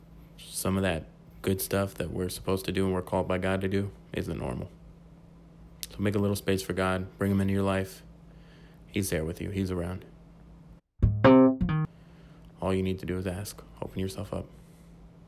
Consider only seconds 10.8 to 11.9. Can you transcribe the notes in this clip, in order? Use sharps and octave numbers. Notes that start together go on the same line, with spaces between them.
G#2
C3
F3
D#3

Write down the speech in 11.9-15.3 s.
All you need to do is ask, open yourself up.